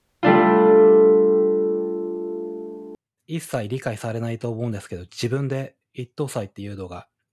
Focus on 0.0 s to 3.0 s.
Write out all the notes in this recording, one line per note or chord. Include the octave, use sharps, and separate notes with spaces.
G3 A3 D4 F4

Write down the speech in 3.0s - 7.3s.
一切理解されないと思うんですけど、自分で一等斎っていうのが、